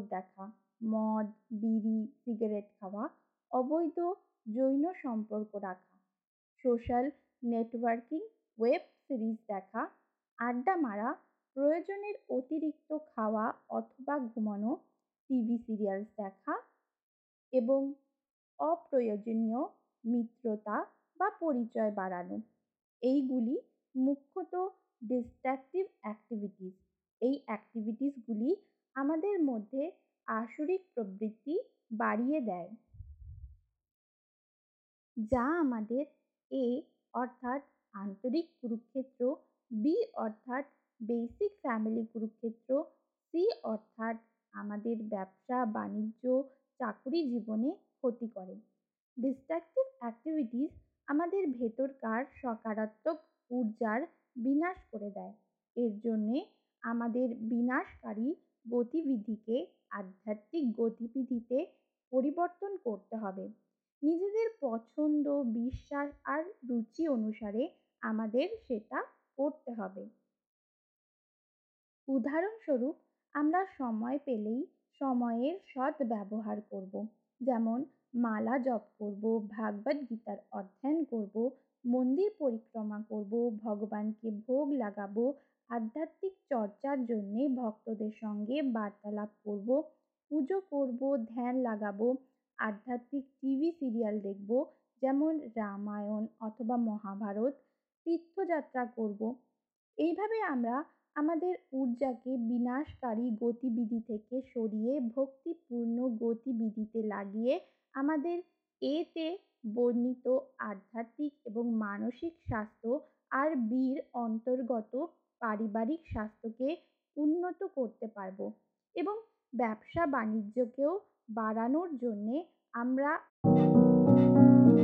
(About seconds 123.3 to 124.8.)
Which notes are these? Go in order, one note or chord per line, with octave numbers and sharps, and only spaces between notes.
D#3 F#3 B3
D#3 F#3 B3
B2 F#3 C#4
B2 F#3 C#4
F#3 A#3 D#4